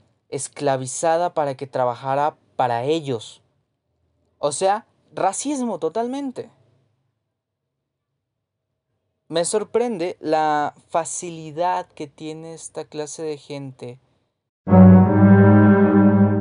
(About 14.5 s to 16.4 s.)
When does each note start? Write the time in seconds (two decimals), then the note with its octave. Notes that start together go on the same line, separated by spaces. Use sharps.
14.69 G2 F#3
15.05 G#2 G3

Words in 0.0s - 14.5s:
esclavizada para que trabajara para ellos. O sea, racismo totalmente. Me sorprende la facilidad que tiene esta clase de gente